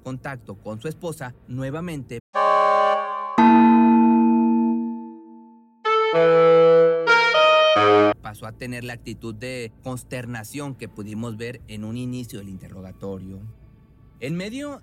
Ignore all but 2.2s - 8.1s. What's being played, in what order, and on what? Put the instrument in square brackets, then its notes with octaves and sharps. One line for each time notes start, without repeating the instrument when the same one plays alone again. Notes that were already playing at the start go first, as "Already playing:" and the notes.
[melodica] G#3 C#5 D5 G5
[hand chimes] A#3 E4 A5
[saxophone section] A4
E3
A#4
D#5
G#2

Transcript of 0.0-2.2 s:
contacto con su esposa, nuevamente